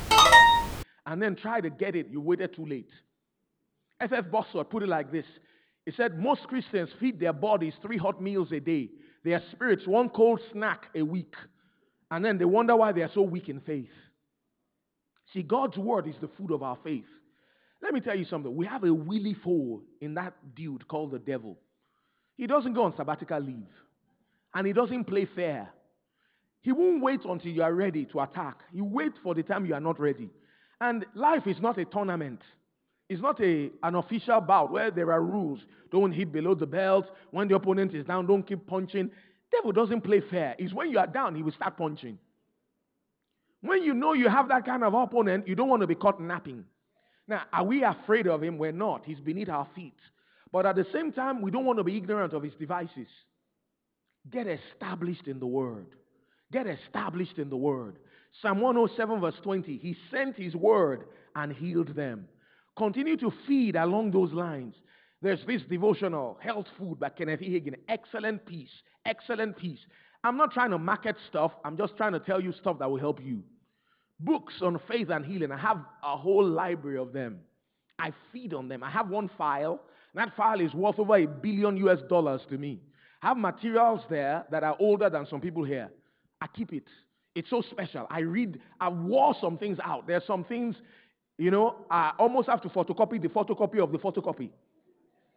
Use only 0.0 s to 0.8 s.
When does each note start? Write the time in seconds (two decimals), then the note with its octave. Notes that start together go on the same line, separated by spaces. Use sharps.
0.11 A4
0.18 D#6
0.25 E5
0.32 A#5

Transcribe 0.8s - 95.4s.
and then try to get it, you waited too late. F.F. Bosworth put it like this He said, Most Christians feed their bodies three hot meals a day, their spirits one cold snack a week, and then they wonder why they are so weak in faith. See, God's word is the food of our faith. Let me tell you something. We have a willy fool in that dude called the devil. He doesn't go on sabbatical leave. And he doesn't play fair. He won't wait until you are ready to attack. He wait for the time you are not ready. And life is not a tournament. It's not a, an official bout where there are rules. Don't hit below the belt. When the opponent is down, don't keep punching. Devil doesn't play fair. It's when you are down, he will start punching. When you know you have that kind of opponent, you don't want to be caught napping. Now, are we afraid of him? We're not. He's beneath our feet. But at the same time, we don't want to be ignorant of his devices. Get established in the word. Get established in the word. Psalm 107, verse 20. He sent his word and healed them. Continue to feed along those lines. There's this devotional, Health Food by Kenneth E. Hagin. Excellent piece. Excellent piece. I'm not trying to market stuff. I'm just trying to tell you stuff that will help you. Books on faith and healing. I have a whole library of them. I feed on them. I have one file. That file is worth over a billion US dollars to me. I have materials there that are older than some people here. I keep it. It's so special. I read, I wore some things out. There are some things, you know, I almost have to photocopy the photocopy of the photocopy.